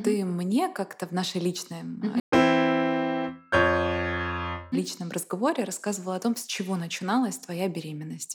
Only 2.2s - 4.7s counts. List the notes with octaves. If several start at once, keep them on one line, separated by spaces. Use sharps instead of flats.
E3 C4 E4
F2 C#5 G6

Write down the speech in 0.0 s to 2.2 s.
ты мне как-то в нашей личном, угу.